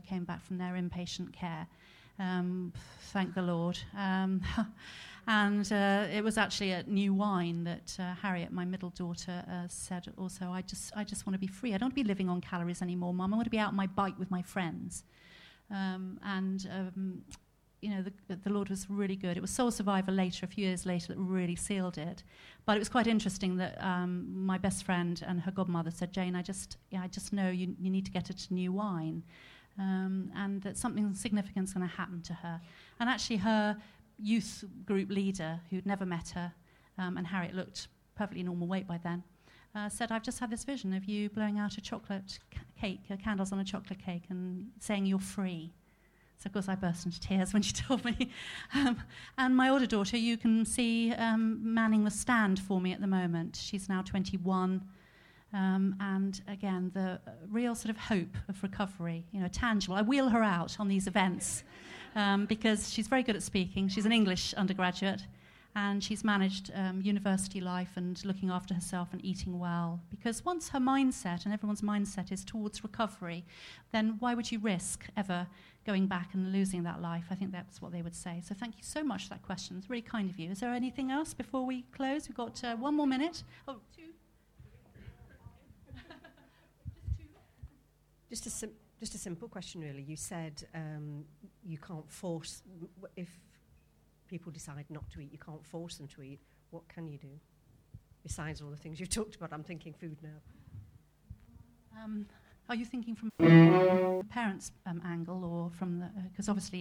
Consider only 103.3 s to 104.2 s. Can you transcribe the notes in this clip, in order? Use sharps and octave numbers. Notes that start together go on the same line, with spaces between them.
E3
F#3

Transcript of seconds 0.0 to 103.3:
came back from their inpatient care. Um, thank the Lord. Um, and uh, it was actually at New Wine that uh, Harriet, my middle daughter, uh, said also, I just, I just want to be free. I don't want to be living on calories anymore, Mum. I want to be out on my bike with my friends. Um, and, um, you know, the, the, Lord was really good. It was Soul Survivor later, a few years later, that really sealed it. But it was quite interesting that um, my best friend and her godmother said, Jane, I just, yeah, I just know you, you need to get her to New Wine um, and that something significant is going to happen to her. And actually, her youth group leader, who'd never met her, um, and Harriet looked perfectly normal weight by then, uh, said, I've just had this vision of you blowing out a chocolate cake, uh, candles on a chocolate cake, and saying you're free. So, of course, I burst into tears when she told me. Um, and my older daughter, you can see um, manning the stand for me at the moment. She's now 21. Um, and again, the real sort of hope of recovery, you know, tangible. I wheel her out on these events um, because she's very good at speaking. She's an English undergraduate and she's managed um, university life and looking after herself and eating well. Because once her mindset and everyone's mindset is towards recovery, then why would you risk ever going back and losing that life? I think that's what they would say. So thank you so much for that question. It's really kind of you. Is there anything else before we close? We've got uh, one more minute. Oh, two. Just a, sim- just a simple question, really. You said um, you can't force, if people decide not to eat, you can't force them to eat. What can you do? Besides all the things you've talked about, I'm thinking food now. Um, are you thinking from